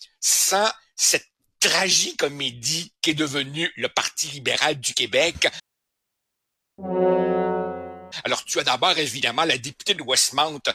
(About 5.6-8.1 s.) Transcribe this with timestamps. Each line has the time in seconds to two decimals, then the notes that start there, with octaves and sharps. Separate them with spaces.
6.81 F2 F#3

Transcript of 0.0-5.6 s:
sans cette tragicomédie qu'est devenu le Parti libéral du Québec.